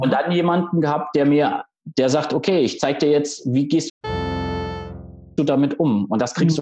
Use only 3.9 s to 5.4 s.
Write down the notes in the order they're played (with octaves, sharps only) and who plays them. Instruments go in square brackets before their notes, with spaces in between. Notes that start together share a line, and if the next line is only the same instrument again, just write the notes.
[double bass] C2 F2 [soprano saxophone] A4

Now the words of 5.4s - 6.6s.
du damit um? Und das kriegst mhm.